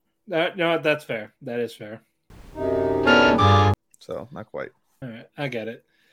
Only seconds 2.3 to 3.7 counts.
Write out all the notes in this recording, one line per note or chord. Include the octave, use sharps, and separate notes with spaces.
F#2 C3 D#4
B3 C#4 D4 A4 F6
G2 D3 F4 G#4 D6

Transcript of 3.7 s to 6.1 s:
So, not quite. All right, I get it.